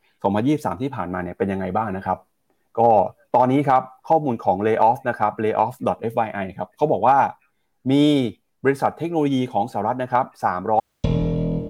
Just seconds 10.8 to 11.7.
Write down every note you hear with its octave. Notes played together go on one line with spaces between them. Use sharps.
E1